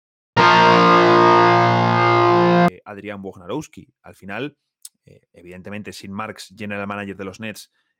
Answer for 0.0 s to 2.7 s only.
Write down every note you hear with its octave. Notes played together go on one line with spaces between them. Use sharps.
F3 A#4